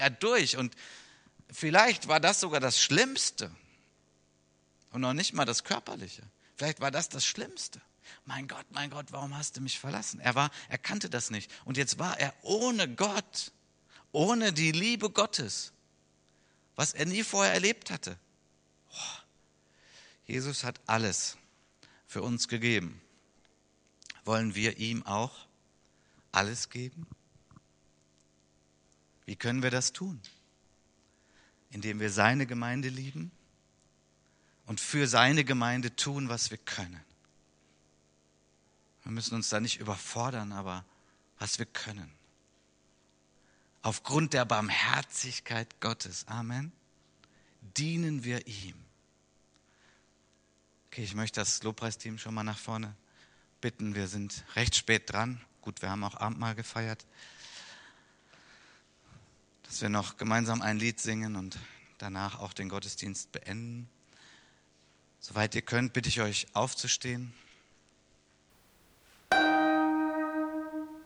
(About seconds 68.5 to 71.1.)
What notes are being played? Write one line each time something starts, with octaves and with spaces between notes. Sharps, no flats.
D#4 G5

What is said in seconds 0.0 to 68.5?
er durch und vielleicht war das sogar das Schlimmste und noch nicht mal das Körperliche. Vielleicht war das das Schlimmste. Mein Gott, mein Gott, warum hast du mich verlassen? Er war, er kannte das nicht. Und jetzt war er ohne Gott, ohne die Liebe Gottes, was er nie vorher erlebt hatte. Jesus hat alles für uns gegeben. Wollen wir ihm auch alles geben? Wie können wir das tun? Indem wir seine Gemeinde lieben und für seine Gemeinde tun, was wir können. Wir müssen uns da nicht überfordern, aber was wir können. Aufgrund der Barmherzigkeit Gottes, Amen, dienen wir ihm. Okay, ich möchte das Lobpreisteam schon mal nach vorne bitten. Wir sind recht spät dran. Gut, wir haben auch Abendmahl gefeiert. Dass wir noch gemeinsam ein Lied singen und danach auch den Gottesdienst beenden. Soweit ihr könnt, bitte ich euch aufzustehen.